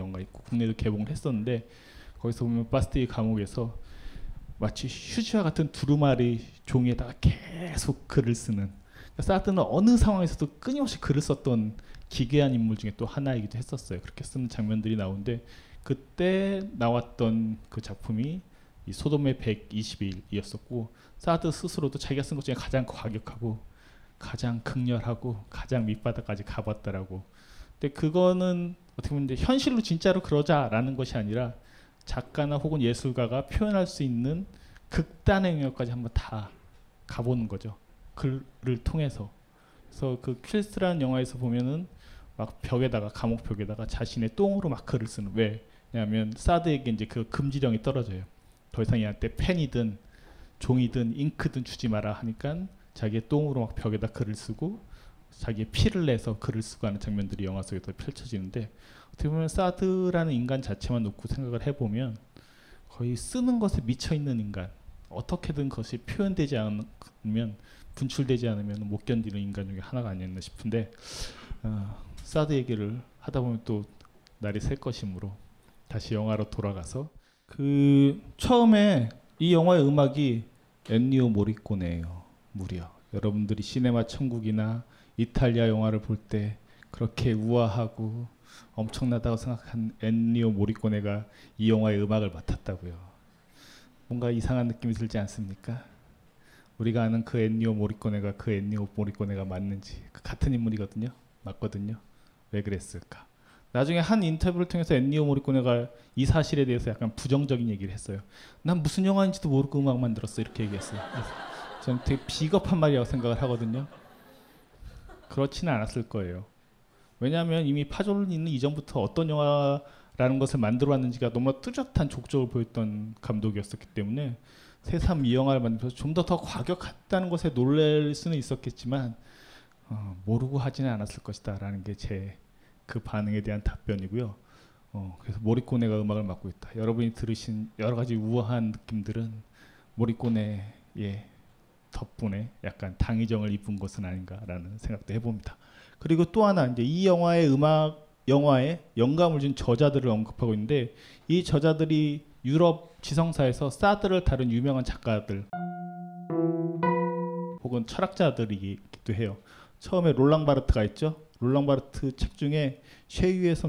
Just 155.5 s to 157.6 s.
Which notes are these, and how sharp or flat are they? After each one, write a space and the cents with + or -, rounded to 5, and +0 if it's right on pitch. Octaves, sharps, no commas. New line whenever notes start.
F3 +0 F5 +40
E3 +0 F4 +0
F3 +0 B4 +0 B5 -35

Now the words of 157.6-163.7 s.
혹은 철학자들이기도 해요. 처음에 롤랑 바르트가 있죠. 롤랑 바르트 책 중에 쉐유에서